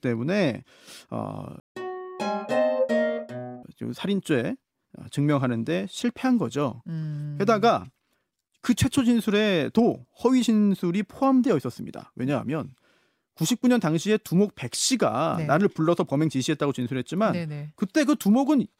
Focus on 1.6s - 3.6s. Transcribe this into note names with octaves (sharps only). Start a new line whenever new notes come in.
F#4
G3 G#3 G#5
B3 C4 C5 D#5 A5
A#3 A#4 C#5 D#5 F5
B2